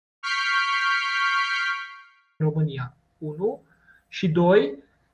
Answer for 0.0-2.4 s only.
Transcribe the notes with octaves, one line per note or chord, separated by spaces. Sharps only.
C#6 F6 G6 B6 C7 D7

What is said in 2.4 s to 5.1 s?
România. 1. Și 2.